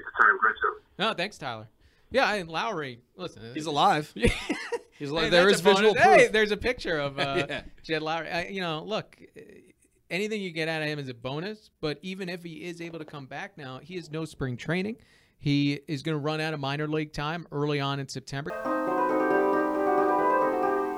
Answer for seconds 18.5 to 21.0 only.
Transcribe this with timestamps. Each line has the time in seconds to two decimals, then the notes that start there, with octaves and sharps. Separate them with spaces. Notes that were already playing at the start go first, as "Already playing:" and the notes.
Already playing: A3 C5 D#5
18.65 C4 D#4
18.87 F#3 C5
18.98 B4
19.09 C4 D#4 A4
19.20 G4
19.30 G3 G4
19.53 D#4 G4
19.74 G3 G4
19.87 F#4
19.98 D#4 G4
20.08 B4
20.18 A3 B4
20.30 C5
20.41 C4 D#4 A4
20.52 F#4
20.63 A3 G4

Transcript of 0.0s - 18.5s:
the time. Great show. No, thanks, Tyler. Yeah, and Lowrie, listen, he's alive. he's alive. Hey, there is visual proof. Hey, there's a picture of uh, yeah. Jed Lowrie. I, you know, look, anything you get out of him is a bonus. But even if he is able to come back now, he has no spring training. He is going to run out of minor league time early on in September.